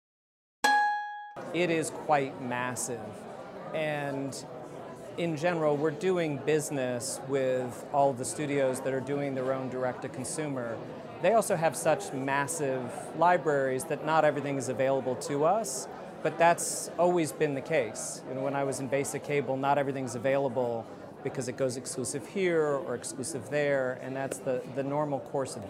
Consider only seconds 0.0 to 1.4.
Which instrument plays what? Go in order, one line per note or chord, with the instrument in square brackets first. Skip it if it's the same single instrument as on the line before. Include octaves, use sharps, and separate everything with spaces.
[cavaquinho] G#5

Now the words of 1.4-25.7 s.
it is quite massive. And in general, we're doing business with all the studios that are doing their own direct to consumer. They also have such massive libraries that not everything is available to us, but that's always been the case. You know, when I was in basic cable, not everything's available because it goes exclusive here or exclusive there, and that's the, the normal course of